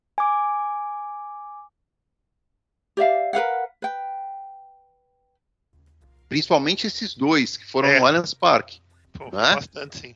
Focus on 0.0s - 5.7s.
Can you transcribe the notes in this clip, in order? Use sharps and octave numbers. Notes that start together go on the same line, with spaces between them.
G#5 D6
G4 D5 E5 F5
A#4 B4 F5 F#5
B4 G5